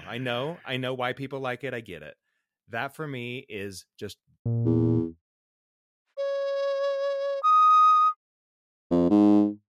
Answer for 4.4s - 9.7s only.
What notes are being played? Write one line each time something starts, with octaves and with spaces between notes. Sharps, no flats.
A#2
E2
C#5
D#6
F2
G#2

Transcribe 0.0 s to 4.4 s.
I know. I know why people like it. I get it. That for me is just